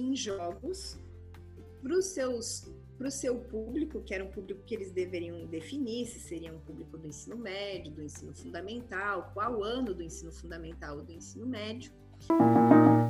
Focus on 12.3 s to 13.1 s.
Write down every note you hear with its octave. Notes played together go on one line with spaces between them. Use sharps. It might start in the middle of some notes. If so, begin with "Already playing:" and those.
Already playing: E4
A#2
A#2
A#2 D#4
A#2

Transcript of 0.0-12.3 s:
em jogos para os seus para o seu público, que era um público que eles deveriam definir, se seria um público do ensino médio, do ensino fundamental, qual ano do ensino fundamental ou do ensino médio,